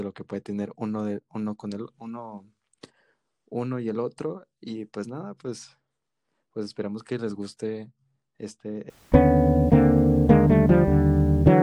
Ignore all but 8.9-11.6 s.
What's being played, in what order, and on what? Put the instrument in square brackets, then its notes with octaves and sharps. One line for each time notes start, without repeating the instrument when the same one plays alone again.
[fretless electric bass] D#2 D3 B3 C#4
D#2 D3 A#3 C4
D#2 D3 G#3 A#3
G3 A3
F3 G3
D#2 D3
D3 E3 F#3